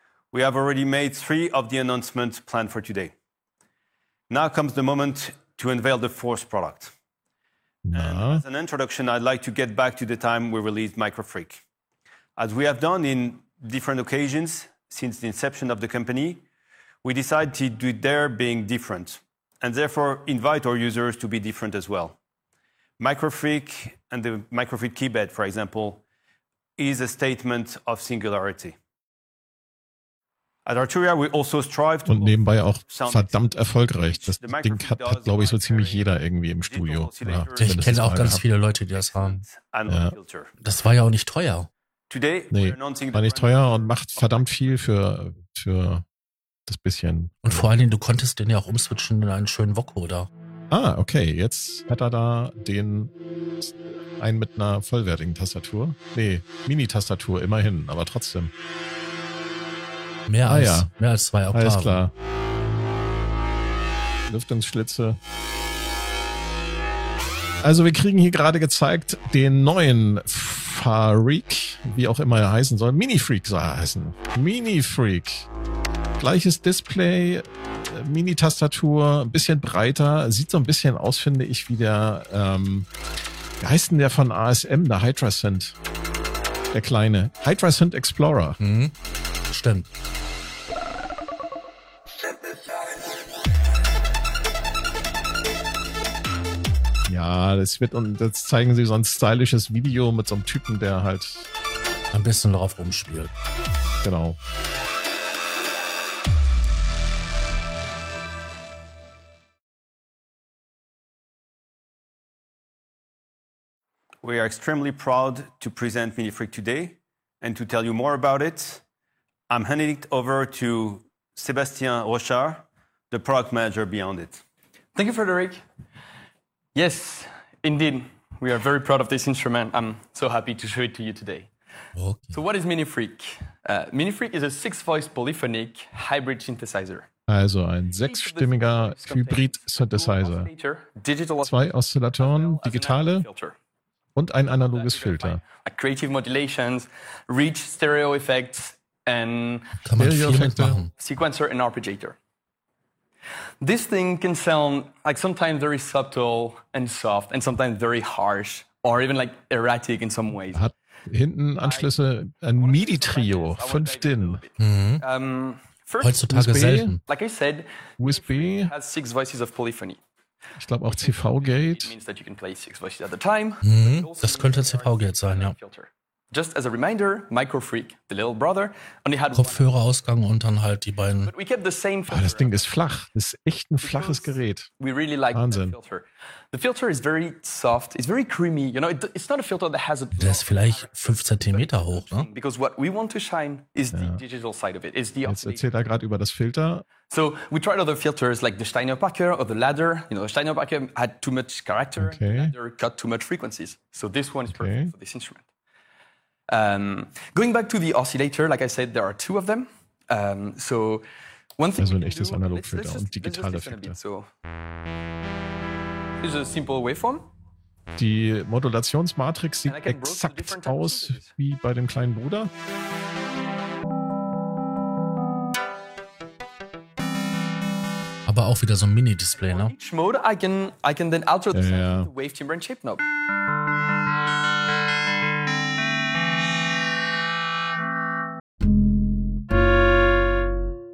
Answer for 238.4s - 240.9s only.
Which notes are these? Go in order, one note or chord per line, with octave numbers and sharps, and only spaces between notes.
F1 G#3
F#1 F4 C#5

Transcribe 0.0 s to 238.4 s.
We have already made three of the announcements planned for today. Now comes the moment to unveil the fourth product. And Na, as an introduction, I'd like to get back to the time we released Microfreak. As we have done in different occasions since the inception of the company, we decided to do their being different and therefore invite our users to be different as well. Microfreak and the Microfreak keypad, for example, is a statement of singularity. At Arturia, we also strive to und nenebenbei auch verdammt erfolgreich. Das Ding hat, hat glaube ich, so ziemlich jeder irgendwie im Studio. Ja, Ich kenne auch ganz gehabt. viele Leute, die das haben. Ja. Das war ja auch nicht teuer. Nee, war nicht teuer und macht verdammt viel für, für das bisschen. Und vor allen Dingen, du konntest den ja auch umswitchen in einen schönen Vocoder. Ah, okay, jetzt hat er da den einen mit einer vollwertigen Tastatur. Nee, Mini-Tastatur, immerhin, aber trotzdem. Mehr Ah, als, ja. mehr als zwei Oktaven. Alles klar. Lüftungsschlitze. Also wir kriegen hier gerade gezeigt den neuen Farik, wie auch immer er heißen soll. Mini-Freak soll er heißen. Mini-Freak. Gleiches Display, Mini-Tastatur, ein bisschen breiter. Sieht so ein bisschen aus, finde ich, wie der, ähm, wie heißt denn der von ASM, der Hydra Synth? Der kleine. Hydra Synth Explorer. Mhm. Stimmt. Ja, das wird und jetzt zeigen sie so ein stylisches Video mit so einem Typen, der halt, Ein bisschen drauf rumspielt. genau. We are extremely proud to present MiniFreak today and to tell you more about it. I'm handing it over to Sébastien Rochard, the product manager beyond it. Thank you, Frederick. Yes, indeed. We are very proud of this instrument. I'm so happy to show it to you today. Okay. So, what is MiniFreak? Uh, MiniFreak is a six voice polyphonic hybrid synthesizer. Also ein sechsstimmiger Hybrid-Synthesizer. Digital Zwei Oszillatoren, digitale filter. Und ein analoges Filter. Creative modulations, rich stereo effects, and Kann man viel Stereo-Effekte. mitmachen. sequencer and arpeggiator. This thing can sound like sometimes very subtle and soft, and sometimes very harsh, or even like erratic in some ways. Hat hinten Anschlüsse, ein MIDI-Trio, fünf DIN, Um, first, Heutzutage USB? selten. like I said, USB, has six voices of polyphony. Ich glaube auch CV-Gate. Mhm. Das könnte CV-Gate sein, ja. Filter. Just as a reminder, Microfreak, the little brother, only had one. Kopfhörerausgang und dann halt die beiden. But we kept the same filter. Ah, das Ding ist flach. Das ist echt ein flaches Gerät. We really like Wahnsinn. the filter. The filter is very soft. It's very creamy. You know, it, it's not a filter that has a Der ist vielleicht fünf Zentimeter hoch, ne? because what we want to shine is the digital side of it. It's the Jetzt erzählt er gerade über das Filter. So we tried other filters like the Steiner Packer or the ladder. You know, the Steiner Packer had too much character. Okay. The ladder cut too much frequencies. So this one is Okay. perfect for this instrument. Um, going back to the oscillator, like I said, there are two of them. Um, so also ein echtes Analogfilter und digitale Effekte. So, here's a simple waveform. Die Modulationsmatrix sieht exakt aus wie bei dem kleinen Bruder. Aber auch wieder so ein Mini-Display, ne? Each mode I can I can then alter the ja, ja. wave timbre and shape knob.